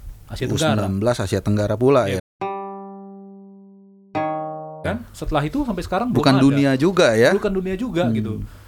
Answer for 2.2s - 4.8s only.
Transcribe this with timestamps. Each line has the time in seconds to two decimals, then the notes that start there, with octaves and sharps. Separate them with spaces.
2.41 G3
4.15 D#3 C#5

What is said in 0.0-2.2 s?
Asia Tenggara. U19 Asia Tenggara pula ya ya.